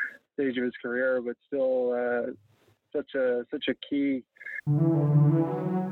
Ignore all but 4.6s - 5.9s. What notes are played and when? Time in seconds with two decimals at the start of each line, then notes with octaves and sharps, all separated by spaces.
4.67 D3
4.78 E3
4.94 D3
5.12 D3
5.29 E3
5.47 F#3
5.65 F#3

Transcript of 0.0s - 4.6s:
stage of his career, but still uh, such a such a key